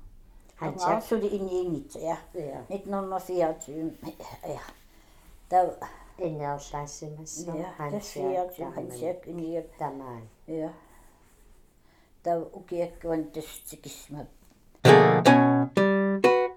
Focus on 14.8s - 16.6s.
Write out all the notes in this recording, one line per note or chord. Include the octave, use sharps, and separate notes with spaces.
B2 D3 F3 A3 A#3 G#4
B2 C#4 C#5 G#5
G3
F#4 B4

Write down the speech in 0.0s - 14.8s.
Hän syö. Asudi inni ingitse ja. Niin nyt nonna sieltä syy. Ja. Tää Ennen osaisimme sanoa hän syö. Hän syö. Tämän. Joo. Тав укиаккуан тассикисма